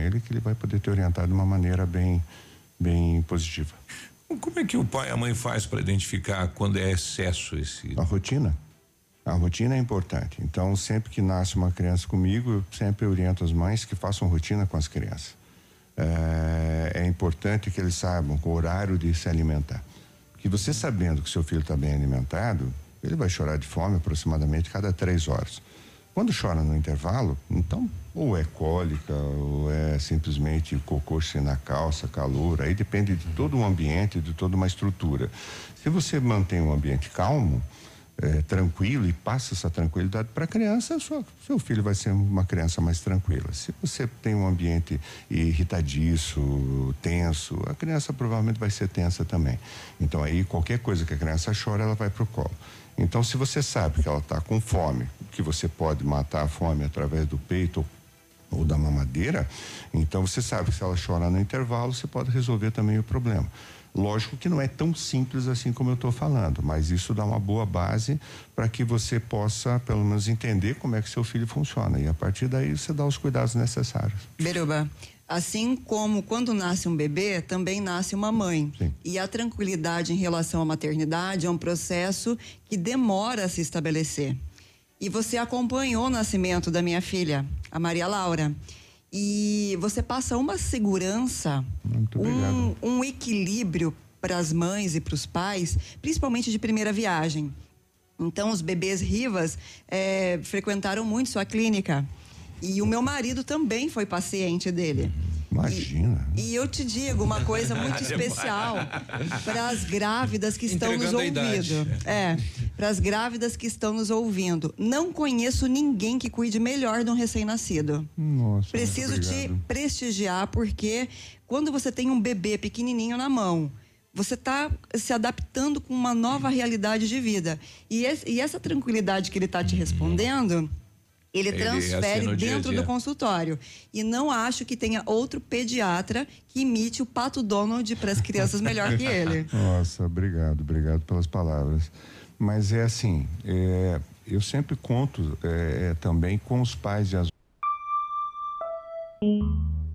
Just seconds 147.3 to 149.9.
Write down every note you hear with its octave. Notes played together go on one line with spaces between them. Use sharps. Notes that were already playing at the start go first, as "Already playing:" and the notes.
D6
E5
G#3
D#2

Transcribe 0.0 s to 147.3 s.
ele, que ele vai poder te orientar de uma maneira bem, bem positiva. Como é que o pai e a mãe faz para identificar quando é excesso esse? A rotina. A rotina é importante. Então, sempre que nasce uma criança comigo, eu sempre oriento as mães que façam rotina com as crianças. É, é importante que eles saibam o horário de se alimentar. Que você sabendo que seu filho está bem alimentado, ele vai chorar de fome aproximadamente cada três horas. Quando chora no intervalo, então ou é cólica ou é simplesmente cocô na calça, calor, aí depende de todo o ambiente, de toda uma estrutura. Se você mantém um ambiente calmo, é, tranquilo e passa essa tranquilidade para a criança, sua, seu filho vai ser uma criança mais tranquila. Se você tem um ambiente irritadiço, tenso, a criança provavelmente vai ser tensa também. Então aí qualquer coisa que a criança chora, ela vai para o colo. Então, se você sabe que ela está com fome, que você pode matar a fome através do peito ou da mamadeira, então você sabe que se ela chora no intervalo, você pode resolver também o problema. Lógico que não é tão simples assim como eu estou falando, mas isso dá uma boa base para que você possa, pelo menos, entender como é que seu filho funciona. E a partir daí você dá os cuidados necessários. Beruba, Assim como quando nasce um bebê, também nasce uma mãe. Sim. E a tranquilidade em relação à maternidade é um processo que demora a se estabelecer. E você acompanhou o nascimento da minha filha, a Maria Laura. E você passa uma segurança, um, um equilíbrio para as mães e para os pais, principalmente de primeira viagem. Então, os bebês Rivas é, frequentaram muito sua clínica. E o meu marido também foi paciente dele. Imagina. E, e eu te digo uma coisa muito especial para as grávidas que estão nos ouvindo. É, para as grávidas que estão nos ouvindo. Não conheço ninguém que cuide melhor de um recém-nascido. Nossa. Preciso te prestigiar porque quando você tem um bebê pequenininho na mão, você está se adaptando com uma nova realidade de vida. E, esse, e essa tranquilidade que ele está te respondendo ele, ele transfere assim dentro dia dia. do consultório. E não acho que tenha outro pediatra que imite o Pato Donald para as crianças melhor que ele. Nossa, obrigado, obrigado pelas palavras. Mas é assim, é, eu sempre conto é, é, também com os pais e as